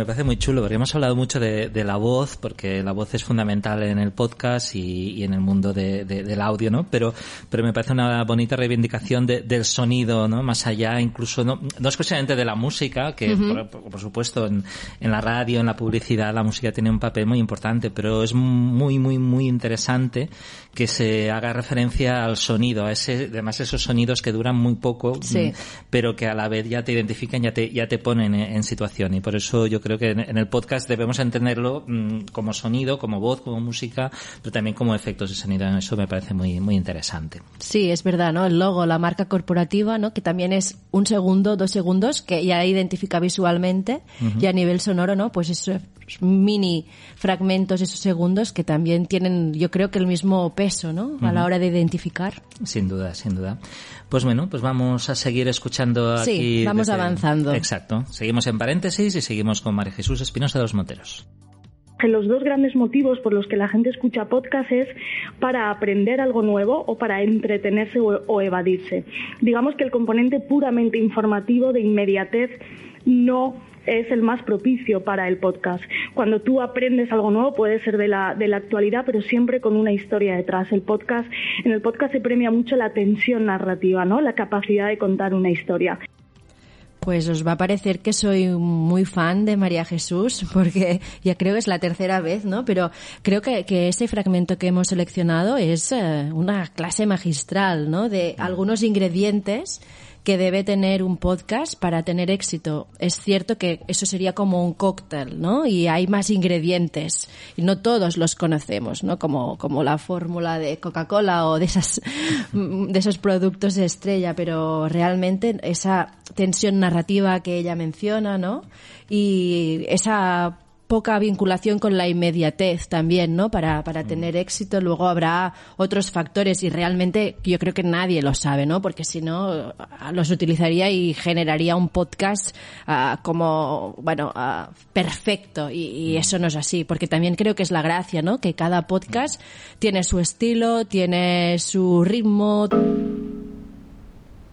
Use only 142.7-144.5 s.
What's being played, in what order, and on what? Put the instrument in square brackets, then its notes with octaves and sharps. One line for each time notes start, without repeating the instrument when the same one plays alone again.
[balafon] F3 G#3 A#3 C#4 G#4 A#4